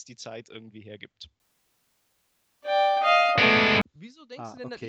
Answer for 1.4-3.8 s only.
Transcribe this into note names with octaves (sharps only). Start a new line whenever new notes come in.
D5 G5
D#5 F5
G#3 A3 B3 D4